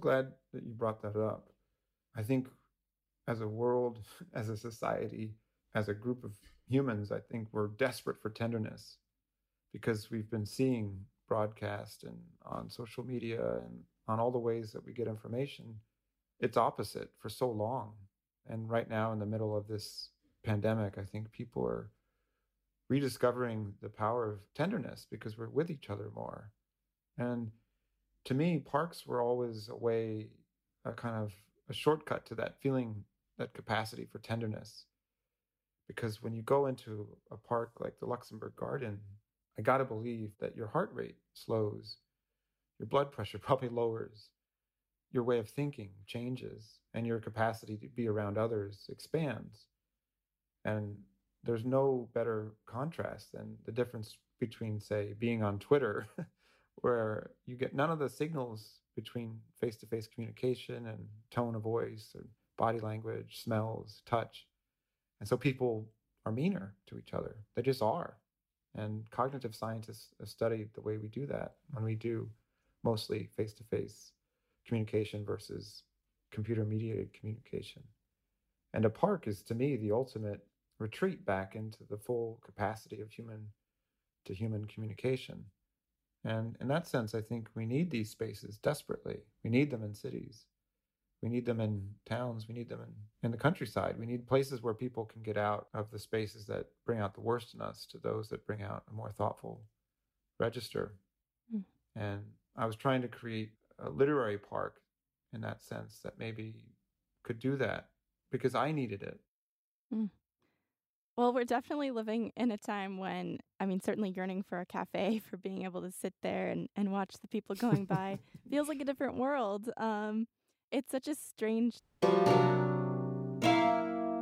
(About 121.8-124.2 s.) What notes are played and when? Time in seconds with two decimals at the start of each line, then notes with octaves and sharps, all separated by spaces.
122.02 F3 G3 F#4
122.26 C3 F#3 D4 A#4
123.42 A#3 E4 F5